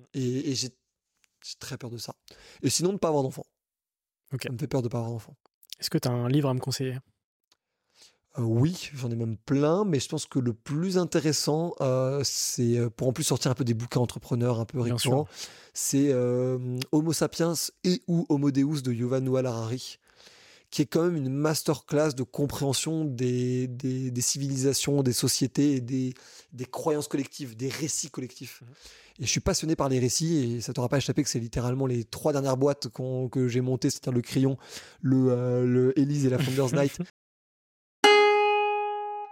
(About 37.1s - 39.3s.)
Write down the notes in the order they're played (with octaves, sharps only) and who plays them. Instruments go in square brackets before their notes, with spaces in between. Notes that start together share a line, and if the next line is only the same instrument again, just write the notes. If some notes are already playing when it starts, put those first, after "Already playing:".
[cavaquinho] G#4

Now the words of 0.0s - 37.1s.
Et, et j'ai très peur de ça. Et sinon de pas avoir d'enfant. Okay. ça me fait peur de pas avoir d'enfant. Est-ce que tu as un livre à me conseiller? Euh, oui, j'en ai même plein, mais je pense que le plus intéressant, euh, c'est euh, pour en plus sortir un peu des bouquins entrepreneurs un peu récurrents, c'est Homo sapiens et ou Homo Deus de Yuval Noah Harari qui est quand même une masterclass de compréhension des, des, des, civilisations, des sociétés et des, des croyances collectives, des récits collectifs. Mhm. Et je suis passionné par les récits et ça t'aura pas échappé que c'est littéralement les trois dernières boîtes que j'ai montées, c'est-à-dire le crayon, le, euh, le Elise et la Founders Night.